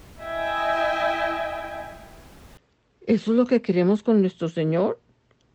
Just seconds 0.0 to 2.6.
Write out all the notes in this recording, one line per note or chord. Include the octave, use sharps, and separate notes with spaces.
E4 D#5 E5 G5 G#5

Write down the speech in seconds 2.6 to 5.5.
¿eso es lo que queremos con nuestro Señor?